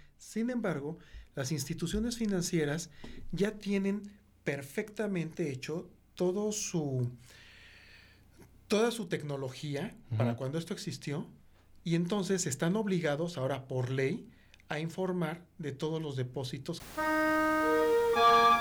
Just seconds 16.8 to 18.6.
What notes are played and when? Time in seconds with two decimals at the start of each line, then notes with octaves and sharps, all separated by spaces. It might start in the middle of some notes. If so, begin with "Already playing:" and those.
16.97 D#4
17.64 A#4
18.16 A#3 G#5 D6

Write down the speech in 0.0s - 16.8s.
Sin embargo, las instituciones financieras ya tienen perfectamente hecho todo su toda su tecnología para cuando esto existió y entonces están obligados ahora por ley a informar de todos los depósitos